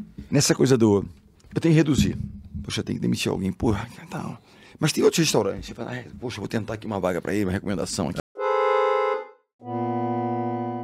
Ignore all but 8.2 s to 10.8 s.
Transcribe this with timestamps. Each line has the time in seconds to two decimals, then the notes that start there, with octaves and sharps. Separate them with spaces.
8.38 G#4 A4 B4 C5
9.62 A#2 B3